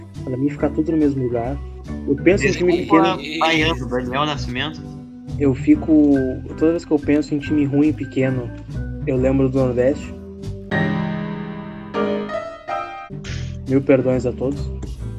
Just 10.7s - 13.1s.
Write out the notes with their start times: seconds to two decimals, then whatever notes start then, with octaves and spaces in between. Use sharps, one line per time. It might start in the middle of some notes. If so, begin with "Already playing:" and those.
10.71 C#2 G2 E3 G4 C#5 A#6
11.94 G#1 G#3 A#4 D5 D6 F6
12.29 D#5 E5
12.68 D#5 F5 G5 D#6 E6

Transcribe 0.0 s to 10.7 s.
Pra mim ficar tudo no mesmo lugar. Eu penso em time Desculpa, pequeno, Baiano, Daniel Nascimento. eu fico. Toda vez que eu penso em time ruim e pequeno, eu lembro do Nordeste.